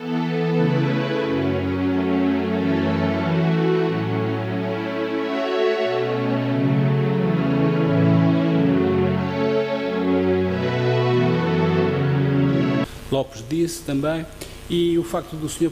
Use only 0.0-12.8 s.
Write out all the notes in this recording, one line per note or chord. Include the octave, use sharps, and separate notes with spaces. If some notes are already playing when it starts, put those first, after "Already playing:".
Already playing: E3 B3 A4
C#3 A3 E4 B4
F#2 F#3 C#4
F#2 F#3 A3 C#4
F#2 E3 A3 C#4 A4
E3 A3 F#4
A2 F#3 C#4
A3 C#4 E4
A3 F#4 C#5 E5
B2 A3 C#4
C#3 F#3 A3
E2 C#3 E3 A3 C#4
A2 E3 C#4 E4
F#2 C#3 F#3 A3
A3 C#4 A4 C#5
F#2 F#3 C#4
B2 A3 F#4 B4 E5
F#2 E3 B3 F#4 A4
E2 C#3 F#3 C#4
B2 A3 E4 C#5 E5